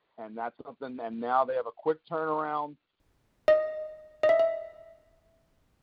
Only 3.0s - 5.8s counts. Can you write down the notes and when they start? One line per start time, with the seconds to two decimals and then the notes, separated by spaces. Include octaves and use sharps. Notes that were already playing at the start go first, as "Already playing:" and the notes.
3.48 D#5
4.23 D#5
4.29 E5
4.40 E5